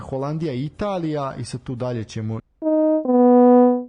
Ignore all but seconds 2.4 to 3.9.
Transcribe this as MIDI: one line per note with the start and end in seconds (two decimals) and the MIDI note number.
2.63 2.99 63
3.06 3.82 59